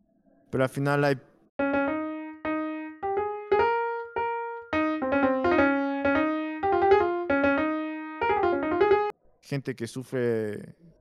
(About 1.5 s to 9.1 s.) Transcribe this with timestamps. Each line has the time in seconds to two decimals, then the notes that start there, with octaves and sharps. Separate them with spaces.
1.59 C#4
1.73 C#4
1.88 D#4
2.45 D#4
3.03 G4
3.17 G#4
3.52 G#4
3.59 A#4
4.16 A#4
4.73 D#4
5.02 C4
5.12 C#4
5.23 C4
5.44 F4
5.51 D#4
5.58 C#4
6.05 C#4
6.15 D#4
6.63 G4
6.72 F4
6.82 G4
6.91 G#4
7.00 F4
7.30 C#4
7.44 C#4
7.58 D#4
8.21 A#4
8.29 G#4
8.36 G4
8.43 F4
8.52 C#4
8.63 D#4
8.71 F4
8.81 G#4
8.91 G#4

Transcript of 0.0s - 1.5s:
Pero al final hay